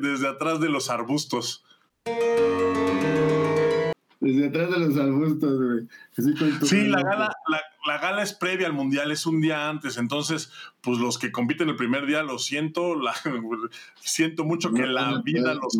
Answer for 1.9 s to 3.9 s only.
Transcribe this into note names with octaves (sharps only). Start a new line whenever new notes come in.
A#3
D#5
F#2
E5
A3
G2
D#3
C#5
G#3
A#4
E3
B5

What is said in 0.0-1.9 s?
desde atrás de los arbustos.